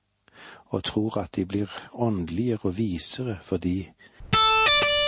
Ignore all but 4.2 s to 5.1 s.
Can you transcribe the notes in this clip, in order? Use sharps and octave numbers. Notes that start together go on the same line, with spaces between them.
A4
D5
D5